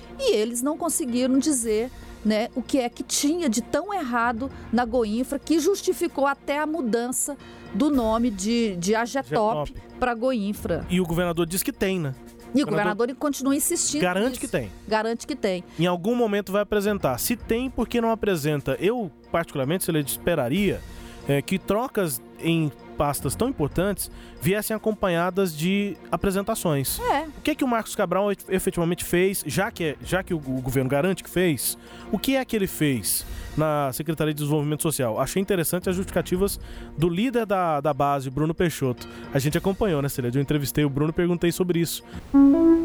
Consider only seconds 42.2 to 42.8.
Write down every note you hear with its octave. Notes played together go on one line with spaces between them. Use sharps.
C#4
E4